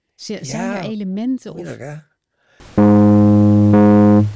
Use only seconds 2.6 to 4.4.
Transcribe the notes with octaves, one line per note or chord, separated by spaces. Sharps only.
G#2
G#2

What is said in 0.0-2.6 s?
Z- Zijn er elementen of Moeilijk?